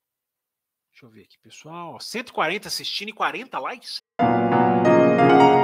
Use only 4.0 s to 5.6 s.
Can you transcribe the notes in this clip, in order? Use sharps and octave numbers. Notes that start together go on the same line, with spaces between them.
A#2 F#3 B3 F5
A#2 F#3 B3
C#3 F3 A#3 D#5
C#3 F3 A#3 F5
F#5
A#5